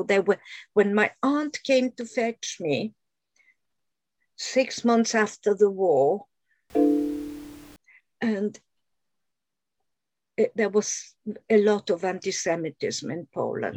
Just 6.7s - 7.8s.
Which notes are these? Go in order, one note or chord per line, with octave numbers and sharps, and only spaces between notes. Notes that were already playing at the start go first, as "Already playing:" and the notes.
D4 E4 A4 B4 F5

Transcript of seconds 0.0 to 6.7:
They were when my aunt came to fetch me six months after the war,